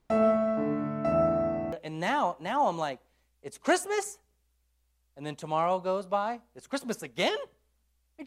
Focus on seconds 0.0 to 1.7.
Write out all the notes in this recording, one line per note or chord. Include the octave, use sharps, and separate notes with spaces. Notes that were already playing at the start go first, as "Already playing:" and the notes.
A3 E5
D3
E2 E5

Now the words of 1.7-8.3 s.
And now, now I'm like, it's Christmas, and then tomorrow goes by. It's Christmas again. It